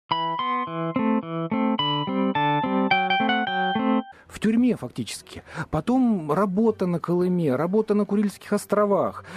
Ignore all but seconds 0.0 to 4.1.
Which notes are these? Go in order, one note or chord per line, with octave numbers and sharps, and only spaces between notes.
E3 B5
B3 C6
E3
A3 C4
E3
A3 C4
D3 B5
G3 C4
D3 A5
G3 C4
F#3 G5
G5
A3 C4
F#5
F#3 G5
A3 C4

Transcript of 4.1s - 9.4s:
в тюрьме фактически. Потом работа на Колыме, работа на Курильских островах.